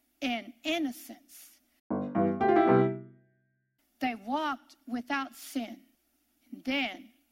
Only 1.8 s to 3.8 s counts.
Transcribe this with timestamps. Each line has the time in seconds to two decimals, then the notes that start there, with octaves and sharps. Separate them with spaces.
1.90 G1
2.15 G2 E3 B3
2.40 D2 G4
2.49 F4
2.56 E4 G4
2.65 C3 G3 B3